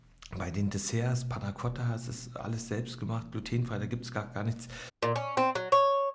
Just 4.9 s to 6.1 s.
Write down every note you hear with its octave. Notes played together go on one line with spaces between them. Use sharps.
A#2
C#4
C4
F#3
C#5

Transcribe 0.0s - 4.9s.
Bei den Desserts, Panna Cotta, es ist alles selbst gemacht, glutenfrei, da gibt es gar, gar nichts,